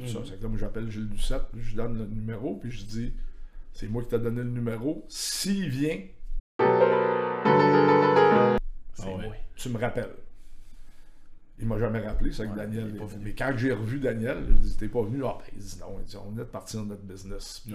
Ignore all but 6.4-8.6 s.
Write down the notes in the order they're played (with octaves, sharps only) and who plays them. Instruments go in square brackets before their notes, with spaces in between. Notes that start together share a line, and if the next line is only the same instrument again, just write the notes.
[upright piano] B2 F#3 G4 A4
A#4 C5
A4 B4
G2 D3 F#3 A4 B4
A4 B4
G#4 A#4
A4 B4
A4 B4
G#4 A#4
B2 G#3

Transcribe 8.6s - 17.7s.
Ah ouais. tu me rappelles. Il m'a jamais rappelé, c'est que Daniel. il est pas venu. Mais quand j'ai revu Daniel, je lui dis, t'es pas venu? Ah, ben, il dit, non, il dit, on est de partir de notre business, puis